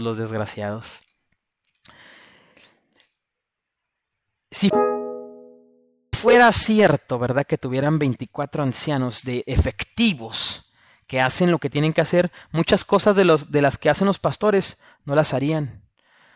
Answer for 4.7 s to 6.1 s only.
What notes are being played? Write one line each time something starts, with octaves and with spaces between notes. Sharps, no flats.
B3 G#4 D#5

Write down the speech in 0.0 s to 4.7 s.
los desgraciados. Si